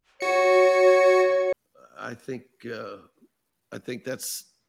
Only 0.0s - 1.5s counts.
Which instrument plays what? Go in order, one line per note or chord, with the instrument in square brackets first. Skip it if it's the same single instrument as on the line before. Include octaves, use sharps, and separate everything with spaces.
[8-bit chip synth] F#4 C#7 [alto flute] C#5